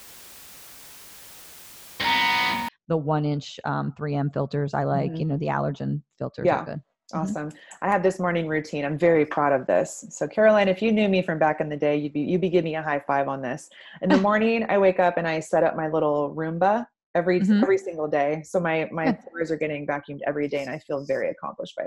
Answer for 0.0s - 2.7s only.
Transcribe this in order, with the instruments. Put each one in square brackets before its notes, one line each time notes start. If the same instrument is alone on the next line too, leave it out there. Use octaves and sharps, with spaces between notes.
[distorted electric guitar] C2 B3 [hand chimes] A#5 A#6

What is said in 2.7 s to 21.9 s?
the one inch um, 3M filters I like, mm-hmm. you know, the allergen filters yeah. are good. Mm-hmm. Awesome. I have this morning routine. I'm very proud of this. So Caroline, if you knew me from back in the day, you'd be you'd be giving me a high five on this. In the morning, I wake up and I set up my little Roomba every mm-hmm. every single day. So my my floors are getting vacuumed every day, and I feel very accomplished by